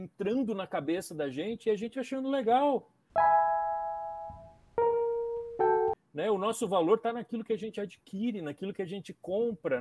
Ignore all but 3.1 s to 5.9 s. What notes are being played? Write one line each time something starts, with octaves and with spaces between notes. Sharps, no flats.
E5 G#5 B5
A#4
F#4 A4 G5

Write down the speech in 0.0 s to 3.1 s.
entrando na cabeça da gente e a gente achando legal.